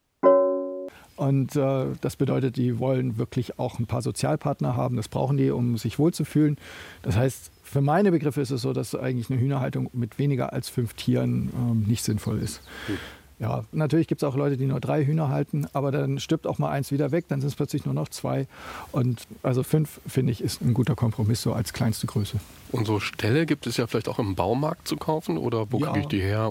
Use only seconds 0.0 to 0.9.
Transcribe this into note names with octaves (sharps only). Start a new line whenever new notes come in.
C#4 F#4 A#4 C#5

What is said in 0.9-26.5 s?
Und äh, das bedeutet, die wollen wirklich auch ein paar Sozialpartner haben. Das brauchen die, um sich wohlzufühlen. Das heißt, für meine Begriffe ist es so, dass eigentlich eine Hühnerhaltung mit weniger als fünf Tieren ähm, nicht sinnvoll ist. Hm. Ja, natürlich gibt es auch Leute, die nur drei Hühner halten, aber dann stirbt auch mal eins wieder weg, dann sind es plötzlich nur noch zwei. Und also fünf, finde ich, ist ein guter Kompromiss so als kleinste Größe. Und so Ställe gibt es ja vielleicht auch im Baumarkt zu kaufen oder wo ja. kriege ich die her?